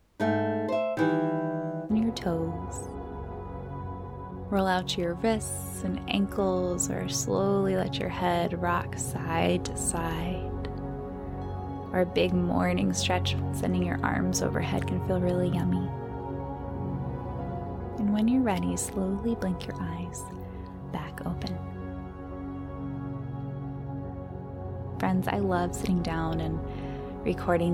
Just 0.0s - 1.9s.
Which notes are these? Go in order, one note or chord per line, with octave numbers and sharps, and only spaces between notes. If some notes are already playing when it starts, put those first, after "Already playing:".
G#2 A3 D#4
C5 E5
D#3 E3 G3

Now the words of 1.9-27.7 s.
and your toes. Roll out your wrists and ankles, or slowly let your head rock side to side. Or a big morning stretch, sending your arms overhead can feel really yummy. And when you're ready, slowly blink your eyes back open. Friends, I love sitting down and recording